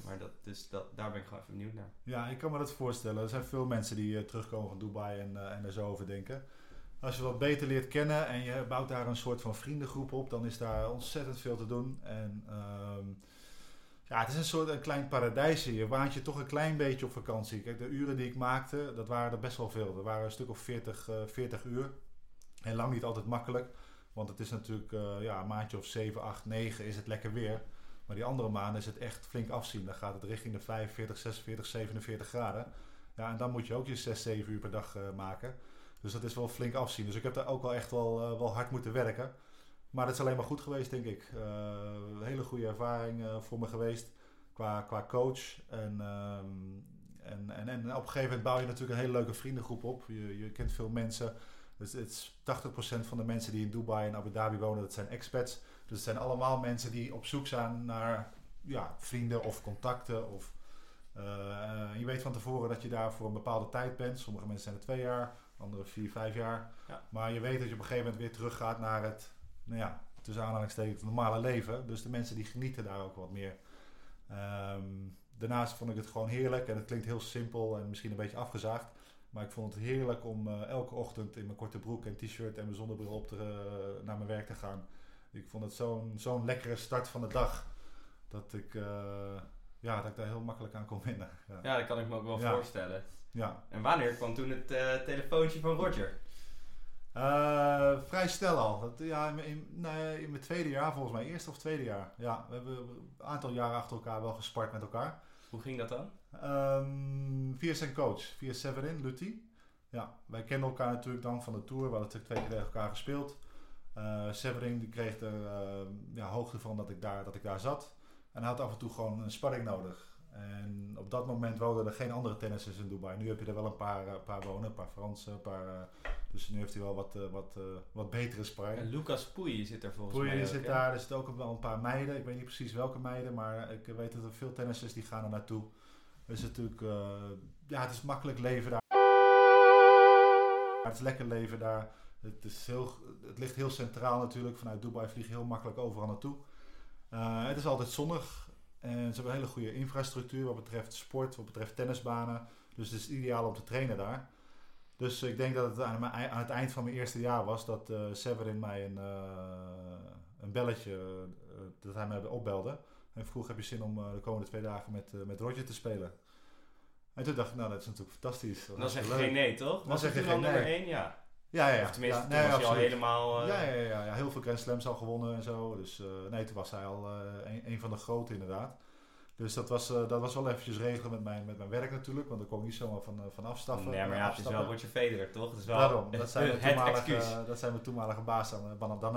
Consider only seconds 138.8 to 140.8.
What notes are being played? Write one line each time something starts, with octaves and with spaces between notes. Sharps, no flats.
G4 B4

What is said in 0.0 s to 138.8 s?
Maar dat, dus dat, daar ben ik gewoon even benieuwd naar. Ja, ik kan me dat voorstellen. Er zijn veel mensen die eh, terugkomen van Dubai en, eh, en er zo over denken. Als je wat beter leert kennen en je bouwt daar een soort van vriendengroep op, dan is daar ontzettend veel te doen. En ehm, ja, het is een soort een klein paradijsje. Je waant je toch een klein beetje op vakantie. Kijk, de uren die ik maakte, dat waren er best wel veel. Er waren een stuk of 40, eh 40 uur. En lang niet altijd makkelijk. Want het is natuurlijk eh, ja, een maandje of 7, 8, 9 is het lekker weer. Maar die andere maanden is het echt flink afzien. Dan gaat het richting de 45, 46, 47 graden. Ja, en dan moet je ook je 6, 7 uur per dag maken. Dus dat is wel flink afzien. Dus ik heb daar ook wel echt wel, wel hard moeten werken. Maar dat is alleen maar goed geweest, denk ik. een hele goede ervaring voor me geweest qua, qua coach. En, ehm, en, en, en op een gegeven moment bouw je natuurlijk een hele leuke vriendengroep op. Je, je kent veel mensen. Dus het is 80% van de mensen die in Dubai en Abu Dhabi wonen, dat zijn expats. Dus het zijn allemaal mensen die op zoek zijn naar ja, vrienden of contacten. Of, uh, je weet van tevoren dat je daar voor een bepaalde tijd bent. Sommige mensen zijn er twee jaar, andere vier, vijf jaar. Ja. Maar je weet dat je op een gegeven moment weer teruggaat naar het, nou ja, tussen aanhalingstekens, normale leven. Dus de mensen die genieten daar ook wat meer. Um, daarnaast vond ik het gewoon heerlijk. En het klinkt heel simpel en misschien een beetje afgezaagd. Maar ik vond het heerlijk om uh, elke ochtend in mijn korte broek en t-shirt en mijn zonnebril op te, uh, naar mijn werk te gaan. Ik vond het zo'n zo'n lekkere start van de dag. Dat ik, uh, ja, dat ik daar heel makkelijk aan kon winnen. Ja, ja dat kan ik me ook wel ja. voorstellen. Ja. En wanneer kwam toen het telefoontje van Roger? Vrij snel al. Dat, ja, in, in, nee, in mijn tweede jaar volgens mij. Eerste of tweede jaar. Ja, we hebben een aantal jaren achter elkaar wel gespart met elkaar. Hoe ging dat dan? Um, via zijn coach, via Severin Lutti. Ja, wij kennen elkaar natuurlijk dan van de Tour. We hadden twee keer tegen elkaar gespeeld. Uh, Severin die kreeg er uh, ja, hoogte van dat ik, daar, dat ik daar zat. En hij had af en toe gewoon een sparring nodig. En op dat moment woonden er geen andere tennissers in Dubai. Nu heb je er wel een paar, uh, paar wonen, een paar Fransen, een paar... Uh, dus nu heeft hij wel wat, uh, wat, wat betere sparring. En Lucas Pouille zit er volgens Pouille mij zit ook, daar. Er zitten ook wel een paar meiden. Ik weet niet precies welke meiden, maar ik weet dat er veel tennissers die gaan er naartoe. Het is natuurlijk... ja, het is makkelijk leven daar.